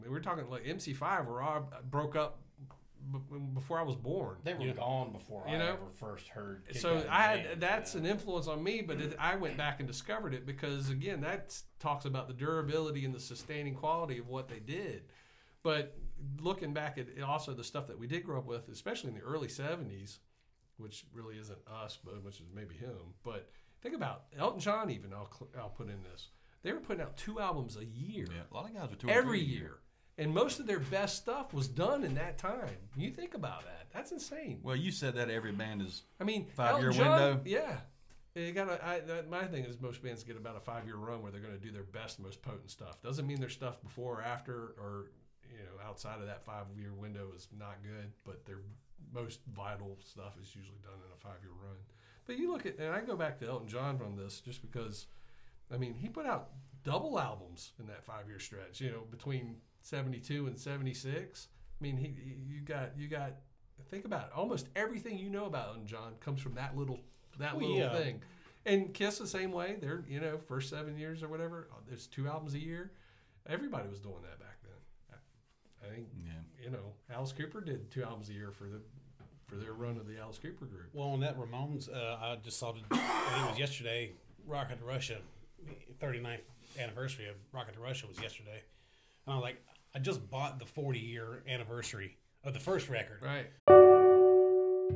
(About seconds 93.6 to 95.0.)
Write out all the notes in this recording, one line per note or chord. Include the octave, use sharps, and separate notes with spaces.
F#4 D5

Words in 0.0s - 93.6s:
We're talking like MC5, where I broke up b- before I was born. They were Yeah. gone before You I know? ever first heard. Kick so I had Band, that's yeah. an influence on me, but it, I went back and discovered it because again, that talks about the durability and the sustaining quality of what they did. But looking back at also the stuff that we did grow up with, especially in the early '70s, which really isn't us, but which is maybe him. But think about Elton John. Even I'll I'll put in this. They were putting out two albums a year Yeah, a lot of guys are two every a year. And most of their best stuff was done in that time. You think about that. That's insane. Well, you said that every band is. I mean, Five-year Elton John, window? Yeah, you got to. I, my thing is, most bands get about a five-year run where they're going to do their best, most potent stuff. Doesn't mean their stuff before or after, or you know, outside of that five-year window is not good. But their most vital stuff is usually done in a five-year run. But you look at, and I go back to Elton John from this just because, I mean, he put out double albums in that five-year stretch. You know, between '72 and '76. I mean, he, you got you got. Think about it. Almost everything you know about Elton John comes from that little that Well, little yeah. thing. And Kiss the same way. They're you know first seven years or whatever. uh, There's two albums a year. Everybody was doing that back then. I, I think Yeah. you know Alice Cooper did two albums a year for the for their run of the Alice Cooper group. Well, on that Ramones, uh, I just saw, the, I think it was yesterday, Rocket to Russia, 39th anniversary of Rocket to Russia was yesterday. And I was like, I just bought the 40 year anniversary of the first record. Right.